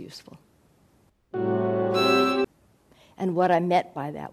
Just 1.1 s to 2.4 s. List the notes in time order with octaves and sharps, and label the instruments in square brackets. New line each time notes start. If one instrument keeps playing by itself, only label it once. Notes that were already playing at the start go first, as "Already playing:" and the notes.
[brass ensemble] A2 C3 G3 [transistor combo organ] F#4
[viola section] C4 G4 [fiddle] C#5 E6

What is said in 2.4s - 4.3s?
And what I meant by that